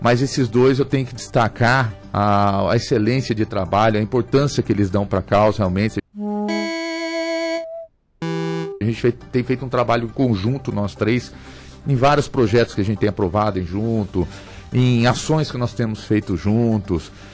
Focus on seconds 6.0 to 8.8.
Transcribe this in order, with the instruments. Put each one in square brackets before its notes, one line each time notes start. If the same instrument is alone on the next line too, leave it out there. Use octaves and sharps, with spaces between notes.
[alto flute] G#3
[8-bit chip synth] E4 C#7
[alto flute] E5
[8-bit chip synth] E3 [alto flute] G4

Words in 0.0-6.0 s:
Mas esses dois eu tenho que destacar a, a excelência de trabalho, a importância que eles dão para a causa, realmente.